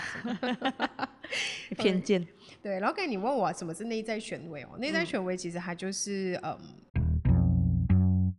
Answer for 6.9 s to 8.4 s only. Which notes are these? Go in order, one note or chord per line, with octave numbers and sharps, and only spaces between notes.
D#1
B1 F2
F#2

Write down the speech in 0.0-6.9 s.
葩，偏见，对，然后刚才你问我什么是内在权威哦，内在权威其实它就是嗯。